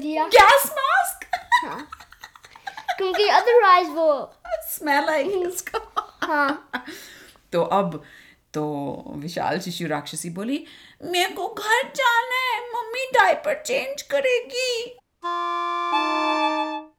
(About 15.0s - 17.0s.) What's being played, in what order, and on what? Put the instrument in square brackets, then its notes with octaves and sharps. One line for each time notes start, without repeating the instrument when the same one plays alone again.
[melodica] F4 [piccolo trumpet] D6
[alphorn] D#4 [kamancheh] A5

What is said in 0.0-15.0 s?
दिया। गैस मास्क क्योंकि अदरवाइज़ वो स्मेल आएगी उसका। हाँ। तो अब तो विशाल शिशु राक्षसी बोली मेरे को घर जाना है मम्मी डायपर चेंज करेगी।